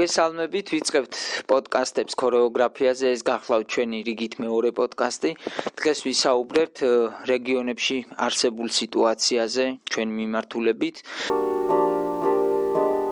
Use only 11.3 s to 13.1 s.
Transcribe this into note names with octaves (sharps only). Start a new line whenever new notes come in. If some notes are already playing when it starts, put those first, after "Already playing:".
Already playing: G3 A#3 D4 F#4
F3 A#3 D4 G4
F3 A#3 D4 G4
G#3 B3 D4 G4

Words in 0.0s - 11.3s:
მოგესალმებით, ვიწყებთ პოდკასტებს ქორეოგრაფიაზე. ეს გახლავთ ჩვენი რიგით მეორე პოდკასტი. დღეს ვისაუბრებთ რეგიონებში არსებულ სიტუაციაზე ჩვენ მიმართულებით